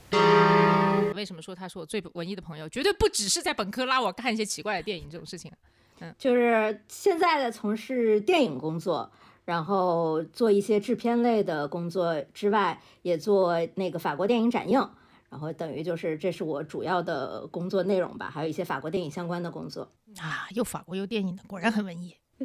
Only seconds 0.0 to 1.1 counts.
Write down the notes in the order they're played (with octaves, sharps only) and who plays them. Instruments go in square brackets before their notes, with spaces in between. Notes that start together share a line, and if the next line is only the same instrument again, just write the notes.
[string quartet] E3 F3 [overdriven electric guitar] G3 [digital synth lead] G#4 [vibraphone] A#5 C#6 D#6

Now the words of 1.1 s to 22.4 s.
为什么说他是我最文艺的朋友？绝对不只是在本科拉我看一些奇怪的电影这种事情。嗯，就是现在的从事电影工作。然后做一些制片类的工作之外，也做那个法国电影展映，然后等于就是这是我主要的工作内容吧，还有一些法国电影相关的工作啊，又法国又电影的，果然很文艺，